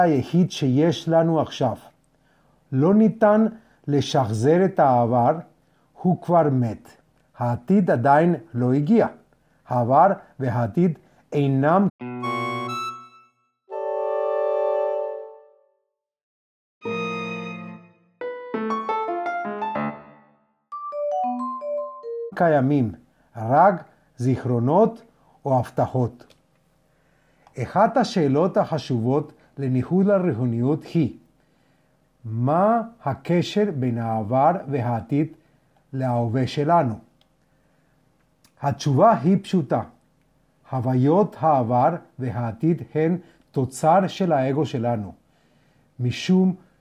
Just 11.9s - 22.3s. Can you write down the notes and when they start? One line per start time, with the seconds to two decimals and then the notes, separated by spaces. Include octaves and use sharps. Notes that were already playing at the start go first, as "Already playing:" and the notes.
12.01 B2
12.23 A#2 C#6
12.68 E6
13.70 G4 A4 C#5 D5
16.85 A2 F3 A#4 D#6
18.21 B4
18.54 A3
18.70 C#6
18.89 A4
19.08 F4
19.26 F5
19.45 G#3
19.62 A5
19.75 D2
20.72 D6
20.92 D5
21.12 F#5
21.24 B3
21.39 C6
21.61 D5
21.78 C6
22.03 A#4